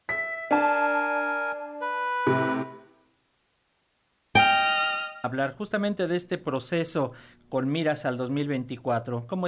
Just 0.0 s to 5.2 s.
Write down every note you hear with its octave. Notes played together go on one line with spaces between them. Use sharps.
E5 B6
D4 A#4 G#5 A5
B4
A2 C3
D#5 G5 F6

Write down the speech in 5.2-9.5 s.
hablar justamente de este proceso con miras al 2024. ¿Cómo